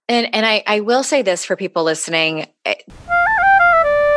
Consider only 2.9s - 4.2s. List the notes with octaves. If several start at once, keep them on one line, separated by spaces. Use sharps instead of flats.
F5
A5
F5
G5
F5
E5
D5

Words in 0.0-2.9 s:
And, and I, I will say this for people listening eh,